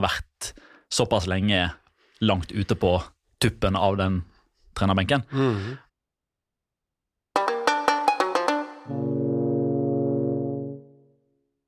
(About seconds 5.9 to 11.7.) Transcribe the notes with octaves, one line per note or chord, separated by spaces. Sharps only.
G3
A#3
D4
D4
G#5
F#3
F3
D4
A#2 C#3